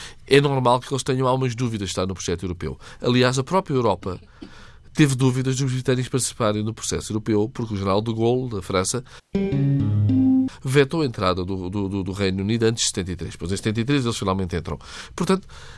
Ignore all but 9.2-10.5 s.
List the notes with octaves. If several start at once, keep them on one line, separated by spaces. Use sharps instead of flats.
G3
C#3
G#2
C4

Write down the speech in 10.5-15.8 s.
vetou a entrada do, do, do Reino Unido antes de 73. Pois em 73 eles finalmente entram. Portanto,